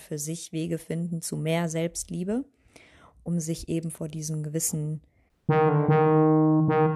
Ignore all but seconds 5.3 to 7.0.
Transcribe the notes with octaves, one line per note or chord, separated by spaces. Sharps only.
D#3
D3
D#3
D#3